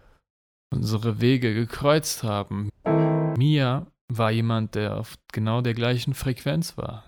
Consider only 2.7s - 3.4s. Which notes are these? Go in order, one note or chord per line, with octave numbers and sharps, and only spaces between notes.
D#3 E3 A3 C4 E4 A4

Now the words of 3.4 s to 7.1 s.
Mia war jemand, der auf genau der gleichen Frequenz war.